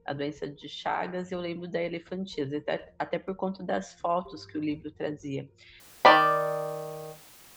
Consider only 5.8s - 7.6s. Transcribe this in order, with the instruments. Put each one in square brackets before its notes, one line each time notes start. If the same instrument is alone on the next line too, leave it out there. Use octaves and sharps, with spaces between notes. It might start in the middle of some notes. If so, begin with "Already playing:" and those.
[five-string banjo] D#3 D5 B5